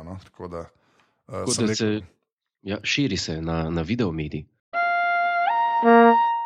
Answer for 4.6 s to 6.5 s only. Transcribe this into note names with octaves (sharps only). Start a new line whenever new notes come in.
F5
A#5
A#3 A#5